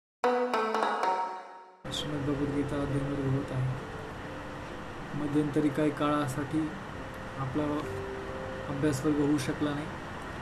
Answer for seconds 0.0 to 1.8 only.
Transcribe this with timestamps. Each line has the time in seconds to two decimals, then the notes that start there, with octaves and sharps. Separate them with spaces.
0.24 B3
0.54 A3
0.74 A3
0.83 G#3
1.03 F#3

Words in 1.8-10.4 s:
श्रीमद भगवद्गीता अध्ययन होत आहे. मध्यंतरी काही काळासाठी आपला अभ्यास वर्ग होऊ शकला नाही.